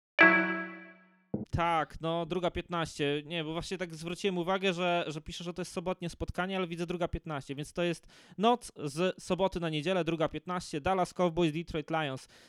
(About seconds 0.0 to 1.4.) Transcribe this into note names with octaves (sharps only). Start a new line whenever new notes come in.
F#3 E4 D5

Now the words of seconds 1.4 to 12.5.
tak, no druga 15. Nie, bo właśnie tak zwróciłem uwagę, że, że pisze, że to jest sobotnie spotkanie, ale widzę druga 15, więc to jest noc z soboty na niedzielę, druga 15. Dallas Cowboys, Detroit Lions.